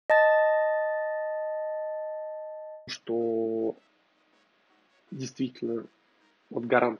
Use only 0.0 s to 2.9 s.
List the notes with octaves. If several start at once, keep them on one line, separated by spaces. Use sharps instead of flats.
D#5 A5 A6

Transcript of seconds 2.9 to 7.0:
что действительно вот гарант